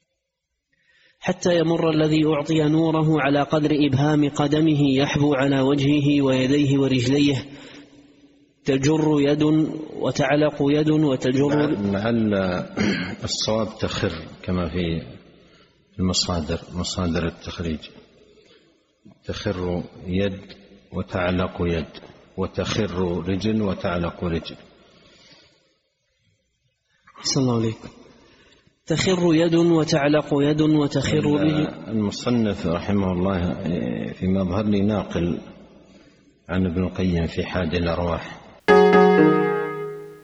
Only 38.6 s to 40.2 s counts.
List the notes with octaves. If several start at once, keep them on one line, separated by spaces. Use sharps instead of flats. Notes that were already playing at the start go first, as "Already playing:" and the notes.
F#3 G#4
F#3 G#4
D#3